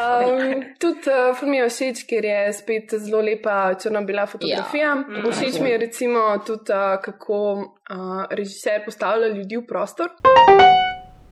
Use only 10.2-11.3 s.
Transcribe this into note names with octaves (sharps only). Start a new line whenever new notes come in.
C5
A#5
G4
F#5